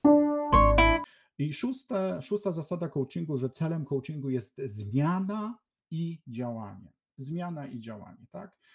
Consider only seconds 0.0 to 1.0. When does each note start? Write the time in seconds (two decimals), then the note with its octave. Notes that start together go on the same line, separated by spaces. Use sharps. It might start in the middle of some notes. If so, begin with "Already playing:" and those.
0.04 D4
0.52 G#1 G#3 C#5 C6
0.78 E4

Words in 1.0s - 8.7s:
I szósta, szósta zasada coachingu, że celem coachingu jest zmiana i działanie. Zmiana i działanie, tak?